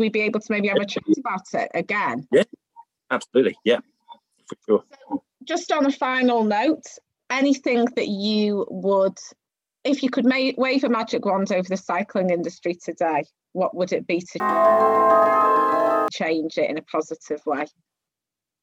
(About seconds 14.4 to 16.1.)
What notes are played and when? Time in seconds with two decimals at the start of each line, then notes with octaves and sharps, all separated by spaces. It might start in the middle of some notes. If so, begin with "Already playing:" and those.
Already playing: G#3 C4 F#4
14.49 E3
14.64 A2
14.80 C4
14.95 E3
15.10 D#3 G#4
15.22 D#3 G#4
15.33 A4
15.41 D#3 C5
15.56 D#4 G#5
15.68 D#3 E5
15.80 A4
15.86 D#3 G#4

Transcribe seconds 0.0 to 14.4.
we be able to maybe have a chat about it again? Yeah, absolutely. Yeah, for sure. So just on a final note, anything that you would, if you could ma- wave a magic wand over the cycling industry today, what would it be to